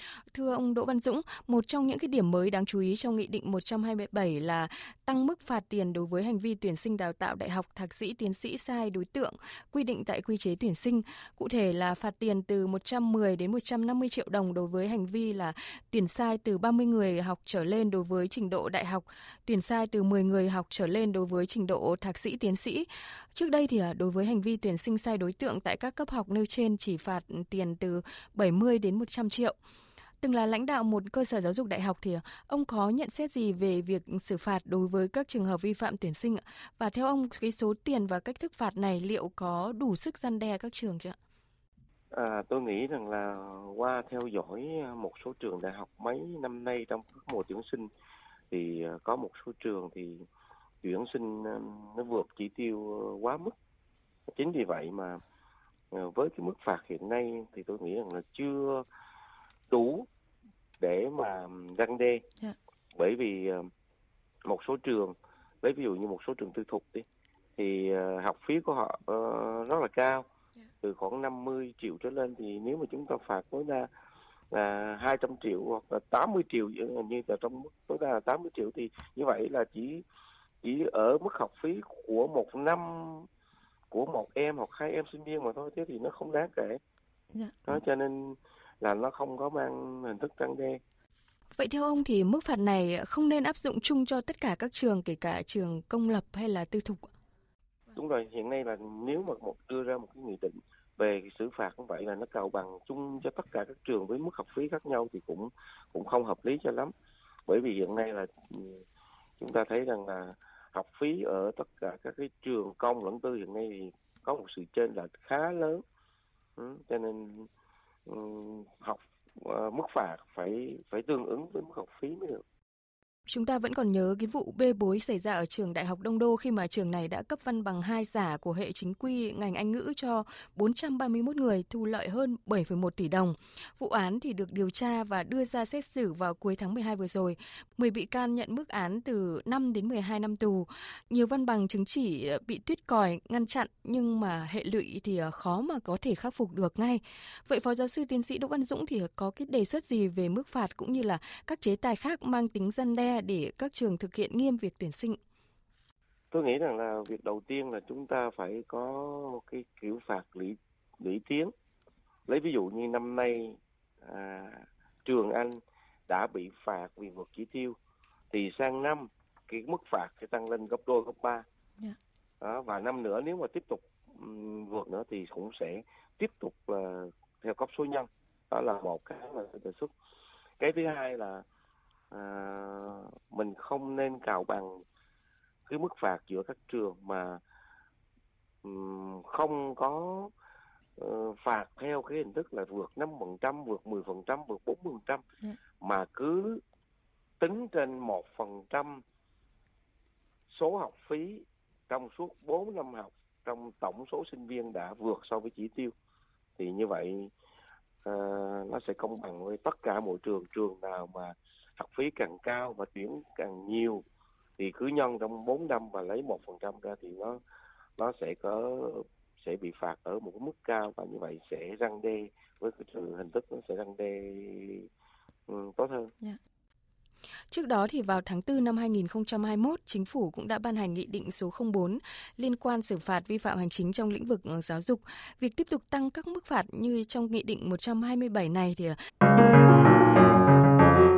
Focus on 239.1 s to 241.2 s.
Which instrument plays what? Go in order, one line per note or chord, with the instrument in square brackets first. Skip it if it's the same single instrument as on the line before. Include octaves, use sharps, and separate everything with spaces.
[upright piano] C#2
A#3
C#3
A#2
B1
A#2
F#2
F#2
C#3
C#3
F2
F#3